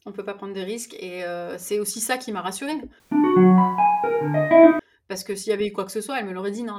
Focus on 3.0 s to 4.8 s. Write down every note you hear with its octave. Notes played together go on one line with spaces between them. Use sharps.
D4
F#4
F#3
B5
G#5
A#4
D3
D#5
E4
D#4